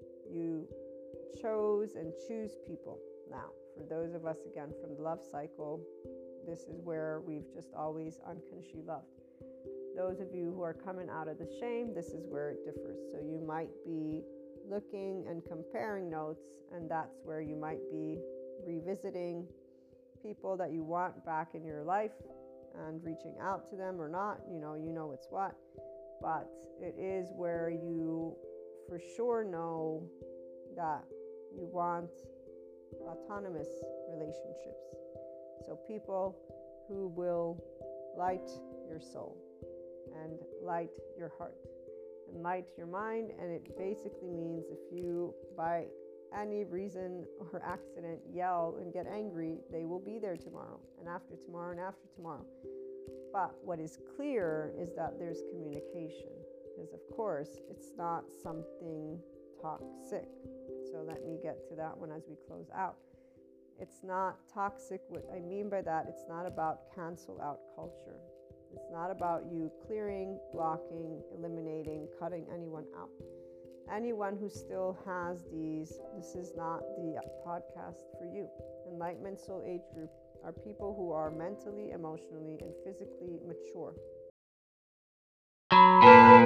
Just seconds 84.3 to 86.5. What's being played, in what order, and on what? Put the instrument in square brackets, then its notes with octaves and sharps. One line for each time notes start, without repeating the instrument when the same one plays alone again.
[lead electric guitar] F#3 [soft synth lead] B5
[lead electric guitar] A#2 A#3 [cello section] B4 [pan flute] A5